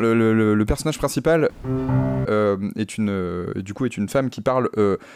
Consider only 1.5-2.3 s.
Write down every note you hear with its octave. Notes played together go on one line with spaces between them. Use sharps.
C3
C2